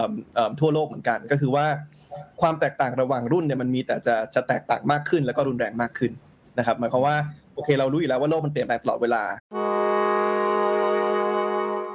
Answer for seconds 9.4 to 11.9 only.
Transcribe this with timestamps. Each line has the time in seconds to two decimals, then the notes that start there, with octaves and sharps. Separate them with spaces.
9.54 G#3 F#4 A#4